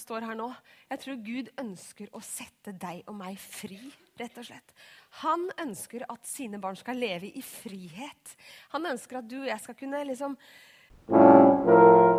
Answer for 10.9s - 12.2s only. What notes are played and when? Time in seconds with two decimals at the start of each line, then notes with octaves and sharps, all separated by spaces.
11.11 F2 A2 C3 F3 G3 C#4
11.65 A2 F3 E4 A#4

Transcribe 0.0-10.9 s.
står her nå. Jeg tror Gud ønsker å sette deg og meg fri. rett og slett. Han ønsker at sine barn skal leve i frihet. Han ønsker at du og jeg skal kunne liksom